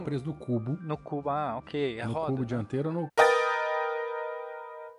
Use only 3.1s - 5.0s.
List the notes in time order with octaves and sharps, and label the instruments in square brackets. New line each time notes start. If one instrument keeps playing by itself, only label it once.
[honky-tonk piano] A#4 B4 D#5 G5 D#6 A6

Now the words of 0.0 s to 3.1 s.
um preso no cubo. no cubo, ah, ok, a no roda. cubo né? dianteiro no.